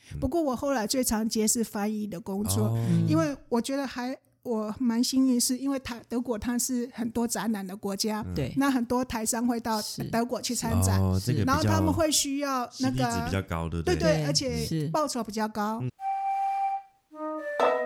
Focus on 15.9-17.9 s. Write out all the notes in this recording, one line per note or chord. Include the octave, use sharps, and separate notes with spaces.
G5
D#4
D5
B3 D#5 E5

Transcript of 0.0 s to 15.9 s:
不过我后来最常接是翻译的工作，哦。因为我觉得还我蛮幸运，是因为台德国它是很多展览的国家，对，那很多台商会到德国去参展，哦，这个然后他们会需要那个。高，对不对。而且是。报酬比较高，嗯。